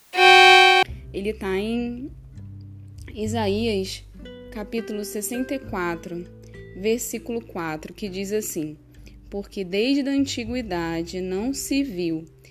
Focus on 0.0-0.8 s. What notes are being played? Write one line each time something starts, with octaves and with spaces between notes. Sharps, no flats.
F#4 G5